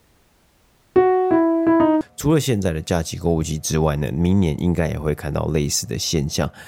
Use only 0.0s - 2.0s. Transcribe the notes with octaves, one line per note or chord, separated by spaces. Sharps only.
F#4
E4
E4
D#4